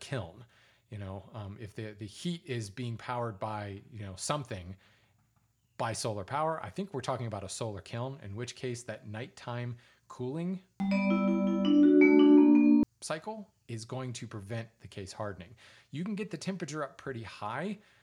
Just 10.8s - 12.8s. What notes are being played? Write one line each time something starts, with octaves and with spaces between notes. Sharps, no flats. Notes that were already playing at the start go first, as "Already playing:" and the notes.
Already playing: G3
B3 D5
E4
E4
E4
D4
F#4
A3
D4
A#3
A#3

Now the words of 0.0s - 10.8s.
kiln. You know, um, if the the heat is being powered by you know something, by solar power. I think we're talking about a solar kiln, in which case that nighttime cooling